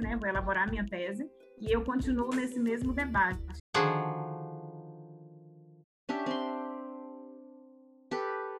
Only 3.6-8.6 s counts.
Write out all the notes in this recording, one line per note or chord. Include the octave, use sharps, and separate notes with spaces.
D3 D#3 F3 F#4 G#4 F#5
C#4 D4 G4 E5
C4 C6
G4 A4 B4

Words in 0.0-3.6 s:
né? Vou elaborar a minha tese e eu continuo nesse mesmo debate,